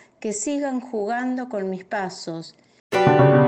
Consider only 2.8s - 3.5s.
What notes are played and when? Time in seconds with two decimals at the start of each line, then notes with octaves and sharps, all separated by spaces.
2.92 F#3 G3 D4 G4 B4
3.07 D3
3.19 C#3
3.32 B2